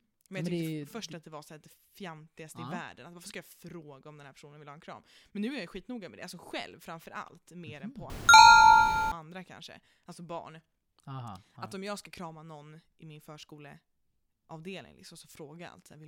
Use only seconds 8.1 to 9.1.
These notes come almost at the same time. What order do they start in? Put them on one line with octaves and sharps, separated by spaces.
F6 A5 A#5